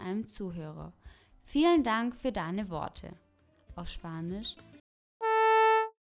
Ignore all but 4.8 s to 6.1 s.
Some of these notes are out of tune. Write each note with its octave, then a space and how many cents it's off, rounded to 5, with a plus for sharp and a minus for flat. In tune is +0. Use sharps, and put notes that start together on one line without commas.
A4 +10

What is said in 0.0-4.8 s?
einem Zuhörer. Vielen Dank für deine Worte. Auf Spanisch.